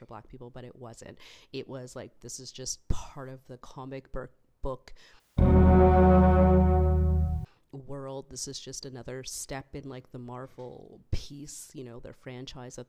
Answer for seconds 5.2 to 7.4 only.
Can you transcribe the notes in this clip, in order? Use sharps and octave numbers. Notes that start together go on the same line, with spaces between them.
D#1 F#3